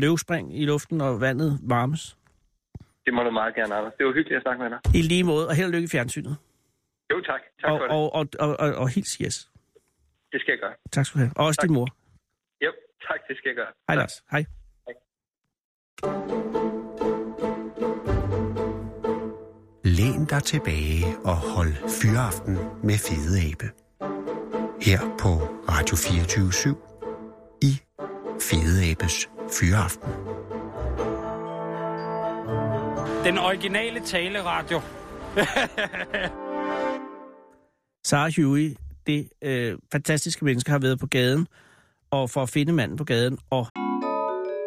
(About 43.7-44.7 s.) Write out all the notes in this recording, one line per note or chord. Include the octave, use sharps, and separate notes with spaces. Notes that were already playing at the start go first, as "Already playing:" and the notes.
G#3 B3 C#4 F4 F#5 B5
A4 C#5 D#5 A5 B5 D#6
F#4
G#4 D5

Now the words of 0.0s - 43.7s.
løvspring i luften, og vandet varmes. Det må du meget gerne, Anders. Det var hyggeligt at snakke med dig. I lige måde, og held og lykke i fjernsynet. Jo, tak. Tak Og, for det. og, og, og, og, og hils yes. Det skal jeg gøre. Tak skal du have. Og også Tak. din mor. Tak. Det skal jeg gøre. Hej. Lars. Hej. Læn dig tilbage og hold fyraften med Fede Abe. Her på Radio 24 i Fede Abes Fyraften. Den originale taleradio. Sarah Huey, det øh, fantastiske menneske, har været på gaden, og for at finde manden på gaden, og